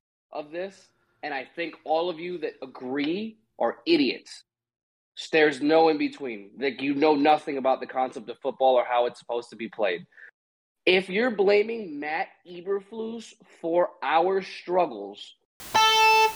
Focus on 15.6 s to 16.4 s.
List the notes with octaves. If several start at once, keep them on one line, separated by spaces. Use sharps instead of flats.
A4